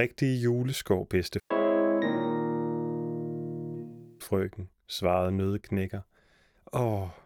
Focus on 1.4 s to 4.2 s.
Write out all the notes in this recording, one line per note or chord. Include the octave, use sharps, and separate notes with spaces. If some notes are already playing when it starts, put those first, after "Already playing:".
G#3 C4 E4 C#5
A#2 D#3 A#6